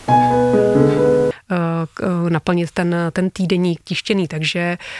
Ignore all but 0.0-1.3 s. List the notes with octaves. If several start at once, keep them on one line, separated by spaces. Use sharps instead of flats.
B2 G#5
B3
G#3
D3
B3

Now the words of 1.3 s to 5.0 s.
uh, naplnit ten, ten týdenní tištěný, takže